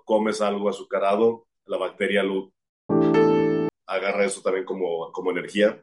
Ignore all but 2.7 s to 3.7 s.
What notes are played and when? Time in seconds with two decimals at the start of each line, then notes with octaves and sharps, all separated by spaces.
2.89 E3 A3 D4 G4
3.14 A4